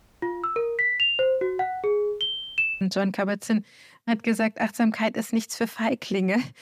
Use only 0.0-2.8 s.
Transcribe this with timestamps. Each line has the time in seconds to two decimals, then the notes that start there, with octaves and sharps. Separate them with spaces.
0.22 F4
0.44 E6
0.56 A#4
0.79 B6
1.00 F7
1.19 C5
1.41 F#4
1.59 F#5
1.84 G#4
2.21 G7
2.58 E7